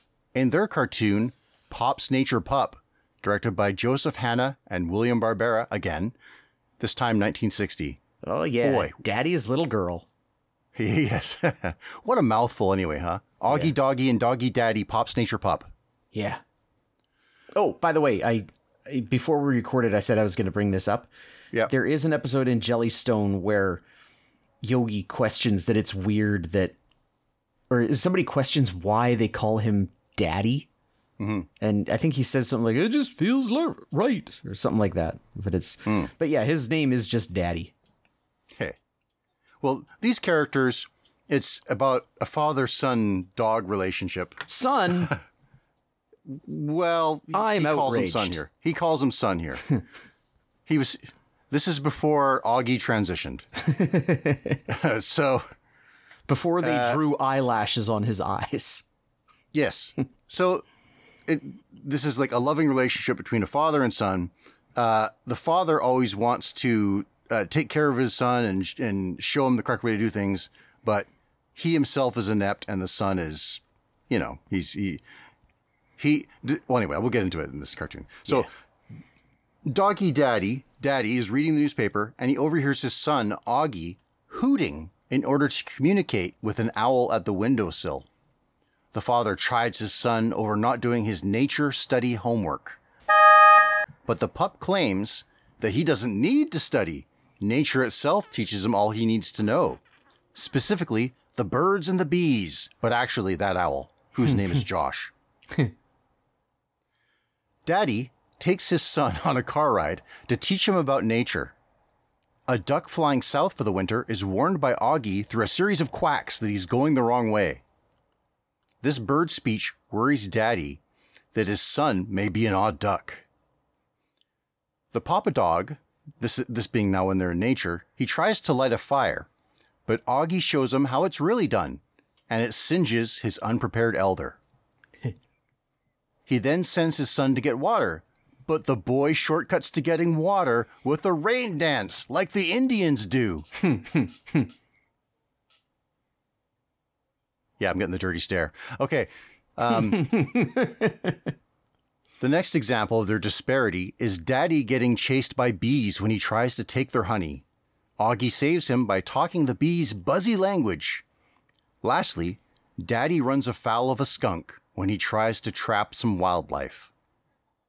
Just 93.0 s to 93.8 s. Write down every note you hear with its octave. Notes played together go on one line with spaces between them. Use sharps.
D#5 G#5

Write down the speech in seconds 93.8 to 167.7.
but the pup claims that he doesn't need to study. Nature itself teaches him all he needs to know. Specifically, the birds and the bees, but actually that owl, whose name is Josh. Daddy takes his son on a car ride to teach him about nature. A duck flying south for the winter is warned by Augie through a series of quacks that he's going the wrong way. This bird speech worries Daddy that his son may be an odd duck. The papa dog, this, this being now in nature, he tries to light a fire, but Augie shows him how it's really done, and it singes his unprepared elder. He then sends his son to get water, but the boy shortcuts to getting water with a rain dance like the Indians do. yeah, I'm getting the dirty stare. Okay. Um, the next example of their disparity is Daddy getting chased by bees when he tries to take their honey. Augie saves him by talking the bee's buzzy language. Lastly, Daddy runs afoul of a skunk when he tries to trap some wildlife.